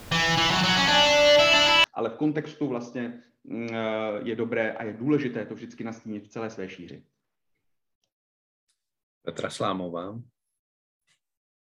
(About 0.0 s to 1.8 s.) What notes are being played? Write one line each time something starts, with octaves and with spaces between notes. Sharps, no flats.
E3
E3
F#3
F#3
C#4
D4
E4
D4
E4